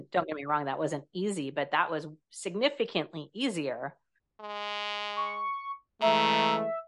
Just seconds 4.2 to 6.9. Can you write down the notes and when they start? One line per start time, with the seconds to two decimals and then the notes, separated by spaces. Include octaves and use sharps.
4.41 G#3
5.16 C#6
6.02 C#3 E3 G#3 A3 E5 A#5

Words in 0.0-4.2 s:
and don't get me wrong that wasn't easy but that was significantly easier